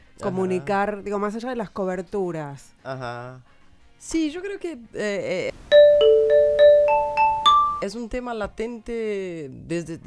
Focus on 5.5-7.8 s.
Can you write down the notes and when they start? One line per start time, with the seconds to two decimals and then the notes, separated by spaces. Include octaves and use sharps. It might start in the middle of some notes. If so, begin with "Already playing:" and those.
5.72 D5
6.01 A4
6.30 D5
6.59 D5
6.88 A5
7.17 A5
7.46 D6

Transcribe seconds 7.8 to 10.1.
es un tema latente desde